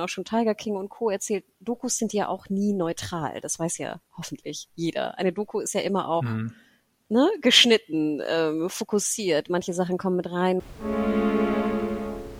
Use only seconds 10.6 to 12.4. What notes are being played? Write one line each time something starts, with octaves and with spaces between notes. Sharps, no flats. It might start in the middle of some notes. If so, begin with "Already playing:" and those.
G#3 A3 C#4 F4